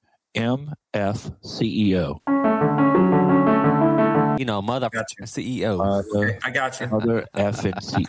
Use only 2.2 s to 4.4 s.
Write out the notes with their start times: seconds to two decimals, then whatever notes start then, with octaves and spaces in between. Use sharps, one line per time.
2.27 C#4
2.44 A3
2.61 D3
2.78 C#4
2.95 F#3
3.12 D3
3.29 C#4
3.47 A3
3.64 D3
3.80 E4
3.98 A3
4.15 D3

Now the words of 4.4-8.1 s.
You know, mother Gotcha. CEO. Mother, I got you. mother F and C.